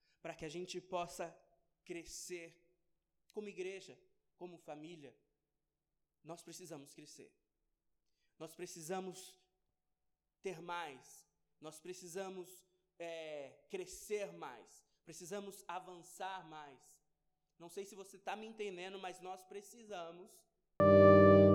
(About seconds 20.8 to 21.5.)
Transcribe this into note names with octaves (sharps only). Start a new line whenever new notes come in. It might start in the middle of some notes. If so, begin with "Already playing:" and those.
Already playing: G2 D#3 G3 D5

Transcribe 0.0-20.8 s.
para que a gente possa crescer como igreja, como família, nós precisamos crescer. Nós precisamos ter mais. Nós precisamos é, crescer mais. Precisamos avançar mais. Não sei se você está me entendendo, mas nós precisamos